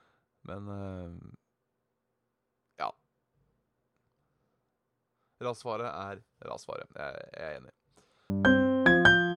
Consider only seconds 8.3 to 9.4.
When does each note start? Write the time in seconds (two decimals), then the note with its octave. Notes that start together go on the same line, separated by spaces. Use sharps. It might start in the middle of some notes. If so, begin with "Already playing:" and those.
Already playing: G2
8.45 C4 G6
8.86 F3 G#6
9.05 G6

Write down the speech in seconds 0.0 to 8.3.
Men ja. Rasfare er rasfare. Jeg, jeg er enig.